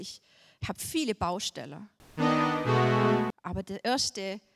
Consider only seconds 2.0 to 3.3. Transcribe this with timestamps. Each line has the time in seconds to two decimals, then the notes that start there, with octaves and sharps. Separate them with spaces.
2.17 D#3 B3 D4 D#5
2.64 B2 G#3 A3 F#4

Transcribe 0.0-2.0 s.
ich habe viele Baustellen,